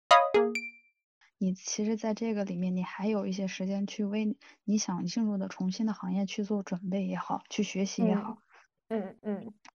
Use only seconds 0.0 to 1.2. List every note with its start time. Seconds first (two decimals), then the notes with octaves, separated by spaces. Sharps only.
0.11 C#5 D#5 F5 B5 D#6
0.34 A#3 G#4
0.55 D7